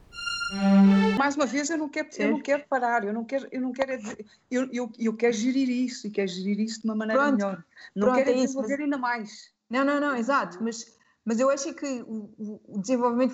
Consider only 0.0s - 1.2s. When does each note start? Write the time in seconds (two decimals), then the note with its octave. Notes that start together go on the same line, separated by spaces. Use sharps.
0.10 F6
0.49 G3
0.81 A4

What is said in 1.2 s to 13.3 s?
mais uma vez eu não quero, eu não quero parar, eu não quero, eu não quero eu, eu, eu quero gerir isso e quero gerir isso de uma maneira pronto, melhor. Não pronto, quero é desenvolver mas... ainda mais. Não, não, não, exato, mas, mas eu acho que o, o, desenvolvimento